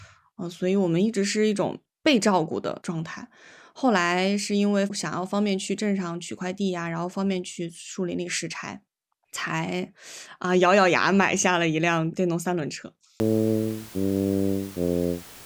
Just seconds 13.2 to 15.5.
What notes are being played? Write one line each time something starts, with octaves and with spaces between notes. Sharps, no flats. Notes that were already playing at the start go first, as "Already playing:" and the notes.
Already playing: A2
G2
F2